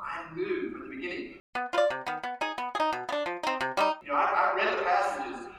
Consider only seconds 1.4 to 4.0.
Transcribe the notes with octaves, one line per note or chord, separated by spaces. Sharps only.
B3
F4 B4 D5
C3
D#3 B3
B3
D#4 G#4
B3
G#4
D#4
B2
B3
D4
F3
C4 D#4
C3
G3 C4 D#4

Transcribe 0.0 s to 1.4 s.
I knew from the beginning.